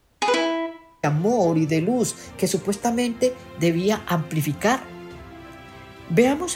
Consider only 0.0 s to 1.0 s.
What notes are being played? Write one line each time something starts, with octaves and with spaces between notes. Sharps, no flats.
G#4
B4
E4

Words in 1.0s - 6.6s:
amor y de luz que supuestamente debía amplificar. Veamos